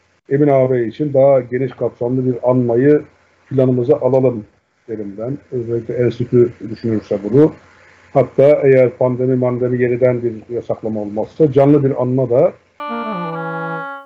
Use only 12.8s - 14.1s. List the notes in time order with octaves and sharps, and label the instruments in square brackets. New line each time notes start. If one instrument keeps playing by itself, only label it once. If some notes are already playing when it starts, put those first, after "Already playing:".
Already playing: [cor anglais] D4
[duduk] A#3
A3
F3
E3
[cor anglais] D4
C#4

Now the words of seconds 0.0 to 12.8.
Emin ağabey için daha geniş kapsamlı bir anmayı planımıza alalım derim ben. Özellikle enstitü düşünürse bunu. Hatta eğer pandemi mandemi yeniden bir yasaklama olmazsa canlı bir anma da